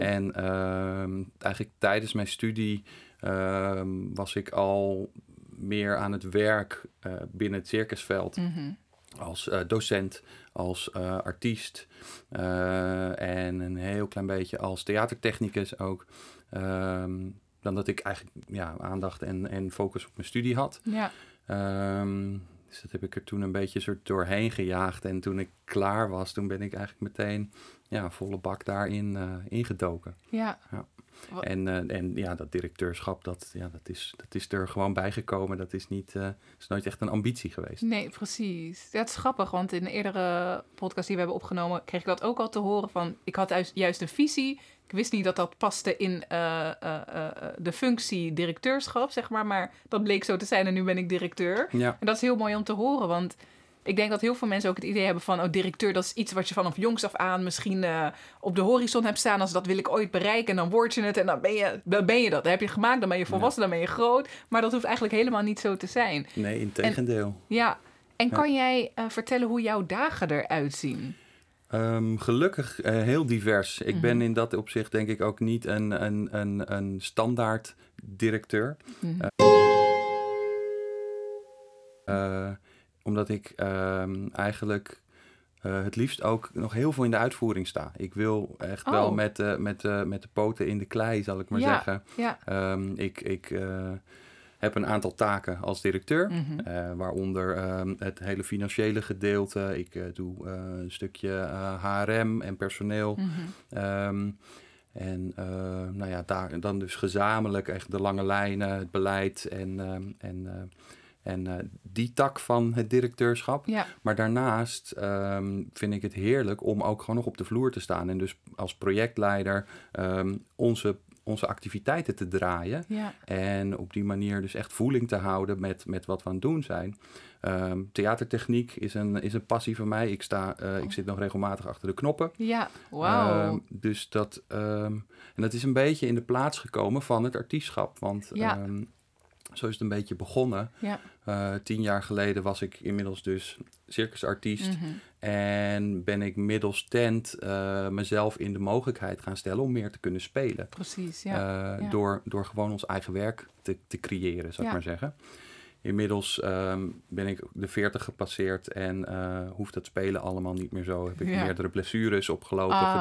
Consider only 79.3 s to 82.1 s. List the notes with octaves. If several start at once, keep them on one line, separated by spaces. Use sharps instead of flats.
G#4 C5